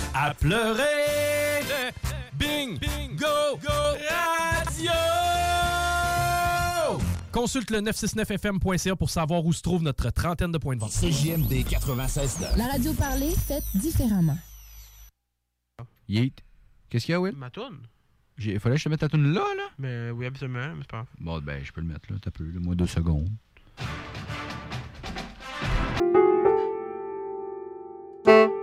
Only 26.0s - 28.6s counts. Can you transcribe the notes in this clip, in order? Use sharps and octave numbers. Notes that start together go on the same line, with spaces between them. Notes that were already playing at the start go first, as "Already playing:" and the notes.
Already playing: F4 G4
F#4 G#4
G4 A4
A3 G4 A4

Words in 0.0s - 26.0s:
à pleurer. Bing, go, go, radio! Consulte le 969fm.ca pour savoir où se trouve notre trentaine de points de vente. CJMD 96 La radio parlée, faite différemment. Yeet. Qu'est-ce qu'il y a, Will? Ma toune. Il fallait que je te mette ta tune là, là? Mais oui, absolument, mais c'est pas. Bon, ben, je peux le mettre là. T'as peu, là, moins deux secondes.